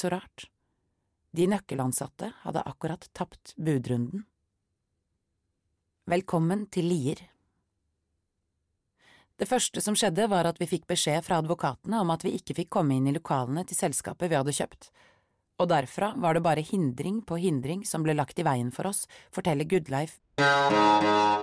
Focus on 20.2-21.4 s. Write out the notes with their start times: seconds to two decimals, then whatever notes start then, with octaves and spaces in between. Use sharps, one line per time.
20.38 C#3
20.70 G#2
21.01 G#2